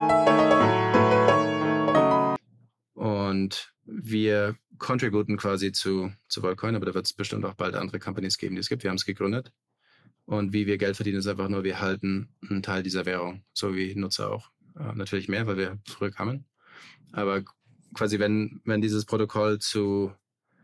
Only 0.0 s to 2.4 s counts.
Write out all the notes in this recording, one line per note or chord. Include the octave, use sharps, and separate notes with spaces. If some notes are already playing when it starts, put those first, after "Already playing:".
Already playing: D#3 A3 G#5
E5
D#3 A3 C#5
D#5
C#5
A2 F#3 A3
A2 F#3 A3 B4
B4
D#3 A3 C#5
D#3 A3
C#5
C#3 F#3 A3 D#5
B5